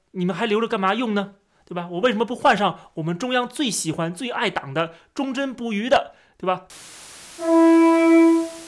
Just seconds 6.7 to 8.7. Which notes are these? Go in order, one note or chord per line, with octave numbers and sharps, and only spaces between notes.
E4